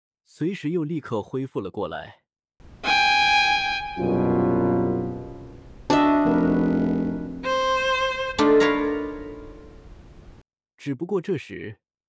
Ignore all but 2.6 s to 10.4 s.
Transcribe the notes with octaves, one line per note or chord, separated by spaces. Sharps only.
G5 G#5
C2 F#2 B2 F#3 F4
D4 F#4 D#5 E5
F1 F3 A#4 B4
C5
A3 D4 D#4 F4 A4
F4 A#4 B4 C#5 F5 A#5